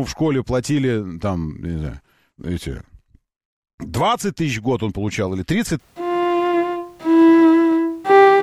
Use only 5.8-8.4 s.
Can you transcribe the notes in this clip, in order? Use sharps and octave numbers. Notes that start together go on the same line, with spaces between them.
F4
E4
G4